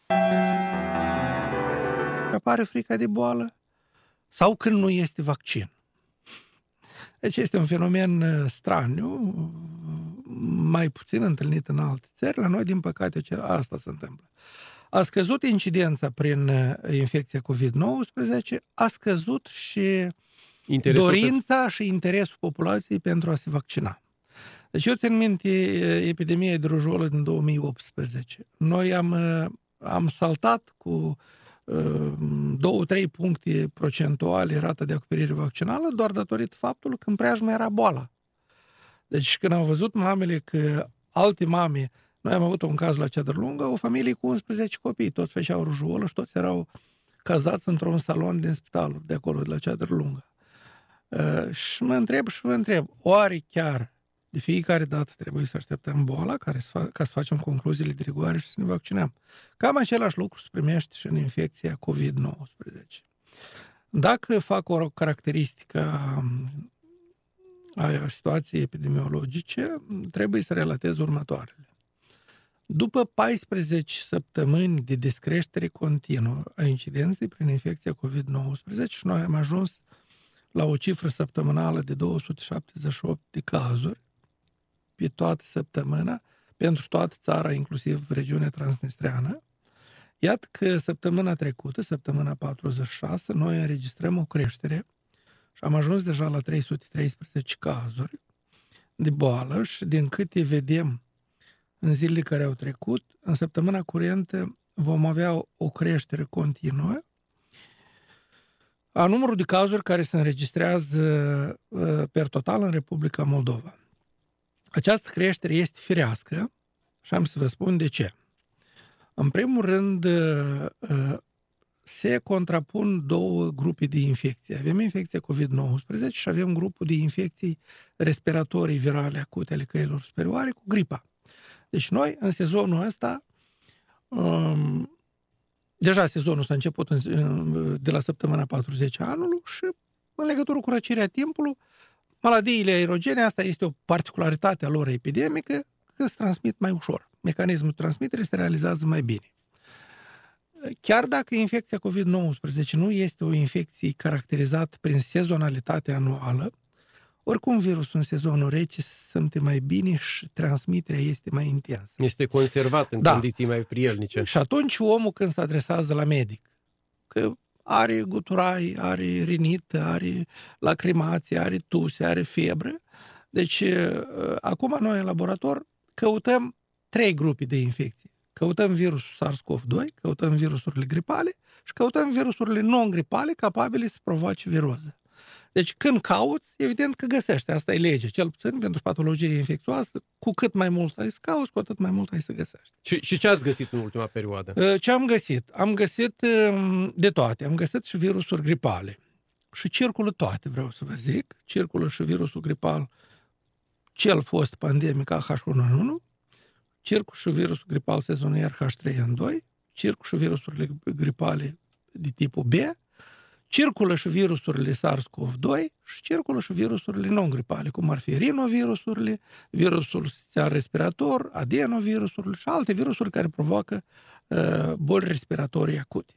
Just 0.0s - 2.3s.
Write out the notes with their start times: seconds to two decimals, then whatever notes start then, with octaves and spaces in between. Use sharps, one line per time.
0.10 F#3 E5 G5
0.31 F#3
0.53 F#3
0.73 E2
0.95 E2
1.16 C3
1.36 D2
1.52 G4 B4
1.57 D3
1.68 F#4 A4
1.78 D3
1.84 G4
1.99 D2 F#4 A4